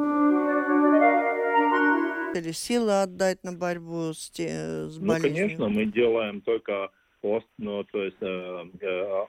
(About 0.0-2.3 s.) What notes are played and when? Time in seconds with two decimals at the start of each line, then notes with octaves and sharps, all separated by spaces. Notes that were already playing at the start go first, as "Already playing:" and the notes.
Already playing: D4
0.11 C5
0.29 F#4
0.47 D4 D5
0.65 D4 C#5
0.82 F#4 D5
0.92 D#5
1.00 A#4 F5
1.18 A#4
1.36 A#4
1.54 D4 A#5
1.71 F#4 C6
1.90 E4
2.08 E4